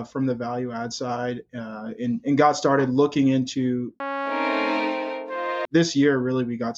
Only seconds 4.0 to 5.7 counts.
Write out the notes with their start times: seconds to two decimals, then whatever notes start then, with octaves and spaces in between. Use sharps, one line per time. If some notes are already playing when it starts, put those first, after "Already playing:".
Already playing: C#4
4.29 A3 C4 D#4 A#4
5.29 F4 A#4 C5 D#5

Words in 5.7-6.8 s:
this year really we got